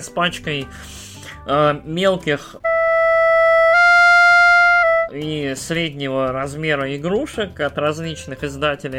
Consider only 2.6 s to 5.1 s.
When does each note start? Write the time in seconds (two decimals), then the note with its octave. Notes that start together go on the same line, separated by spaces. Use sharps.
2.65 E5
3.74 F5
4.83 E5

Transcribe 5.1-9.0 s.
и среднего размера игрушек от различных издателей,